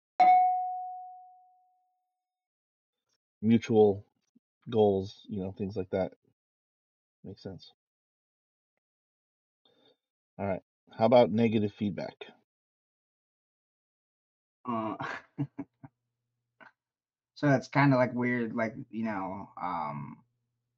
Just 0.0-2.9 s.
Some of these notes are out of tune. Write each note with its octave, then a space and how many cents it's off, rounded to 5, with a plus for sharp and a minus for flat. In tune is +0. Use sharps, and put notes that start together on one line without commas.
F#5 -15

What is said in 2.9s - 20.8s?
mutual goals, you know, things like that. Makes sense. All right. How about negative feedback? Uh, so it's kind of like weird, like you know, um,